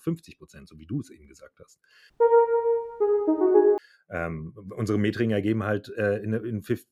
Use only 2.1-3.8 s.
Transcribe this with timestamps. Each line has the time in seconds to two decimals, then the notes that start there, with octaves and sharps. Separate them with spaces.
2.20 A#4
3.00 G#4
3.27 D#4
3.40 F#4
3.54 G#4